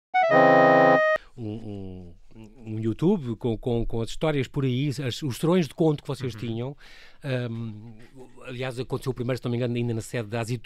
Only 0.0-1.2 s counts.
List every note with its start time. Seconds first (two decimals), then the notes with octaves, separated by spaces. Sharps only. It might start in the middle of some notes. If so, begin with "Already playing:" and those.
0.14 F#5
0.22 E5
0.30 C#3 E3 C4 D#5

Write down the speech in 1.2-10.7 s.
um, um um YouTube com, com, com as histórias por aí, as, os serões de conto que vocês uhum. tinham. Um, aliás, aconteceu o primeiro, se não me engano, ainda na sede da